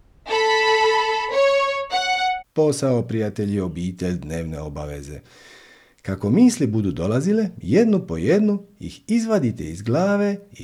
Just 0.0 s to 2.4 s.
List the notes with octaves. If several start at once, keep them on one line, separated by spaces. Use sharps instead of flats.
A4 B5
C#5
F#5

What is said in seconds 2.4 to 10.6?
Posao, prijatelji, obitelj, dnevne obaveze. Kako misli budu dolazile, jednu po jednu ih izvadite iz glave i